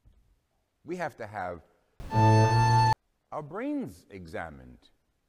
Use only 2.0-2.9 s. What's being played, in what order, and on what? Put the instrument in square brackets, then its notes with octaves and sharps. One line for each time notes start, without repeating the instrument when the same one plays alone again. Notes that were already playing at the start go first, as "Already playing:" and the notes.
[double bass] A2 [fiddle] A5
[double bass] A#2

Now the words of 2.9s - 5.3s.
our brains examined